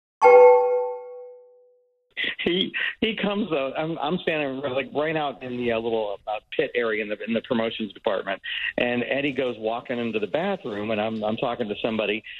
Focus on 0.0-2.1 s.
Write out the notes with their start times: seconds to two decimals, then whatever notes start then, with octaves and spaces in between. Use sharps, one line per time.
0.22 G4 B4 G5 A5 C#6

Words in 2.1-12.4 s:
he he comes. Uh, I'm I'm standing like right out in the uh, little uh, pit area in the in the promotions department, and Eddie goes walking into the bathroom, and I'm I'm talking to somebody,